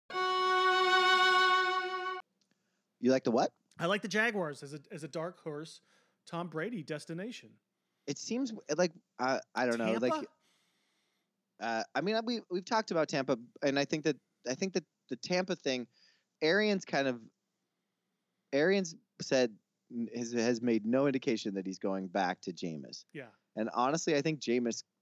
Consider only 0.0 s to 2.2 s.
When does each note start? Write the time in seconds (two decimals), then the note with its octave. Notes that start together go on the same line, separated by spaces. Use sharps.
0.12 F#4 F#5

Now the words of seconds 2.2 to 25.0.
you like the what? I like the Jaguars as a as a dark horse Tom Brady destination. It seems like I I don't know. Like uh, I mean, we we've talked about Tampa, and I think that I think that the Tampa thing, Arians kind of, Arians said has has made no indication that he's going back to Jameis. yeah, And honestly, I think Jameis.